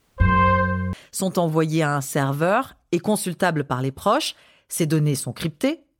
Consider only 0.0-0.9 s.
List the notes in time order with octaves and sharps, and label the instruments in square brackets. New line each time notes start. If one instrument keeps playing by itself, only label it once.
[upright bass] F#2 [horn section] C5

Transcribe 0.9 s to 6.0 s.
sont envoyées à un serveur et consultables par les proches. Ces données sont cryptées